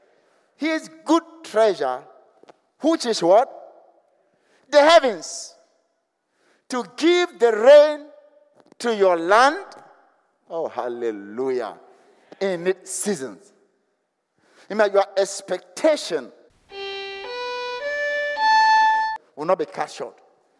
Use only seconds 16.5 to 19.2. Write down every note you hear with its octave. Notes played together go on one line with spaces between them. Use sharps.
G4
B4
D5
A5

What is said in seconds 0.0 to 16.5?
His good treasure, which is what? The heavens. To give the rain to your land Oh, hallelujah. In its seasons. Fact, your expectation